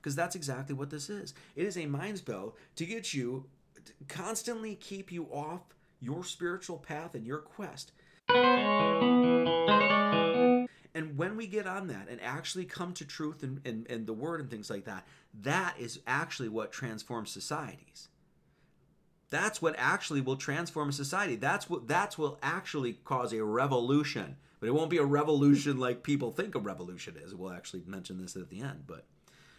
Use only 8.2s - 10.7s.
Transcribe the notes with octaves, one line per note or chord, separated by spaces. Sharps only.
B4
B3
C5
G#3 C#5
E3
B3
E3
E3
G#3 C5
C#5
G#3 D5
E3
B3